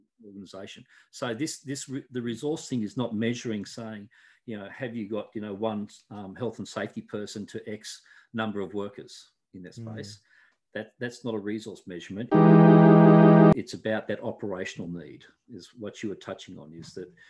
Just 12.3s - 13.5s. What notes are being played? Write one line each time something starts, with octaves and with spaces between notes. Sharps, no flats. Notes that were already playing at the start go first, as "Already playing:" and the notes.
E3 G#3 D#4 G4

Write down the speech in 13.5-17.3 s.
It's about that operational need is what you were touching on is that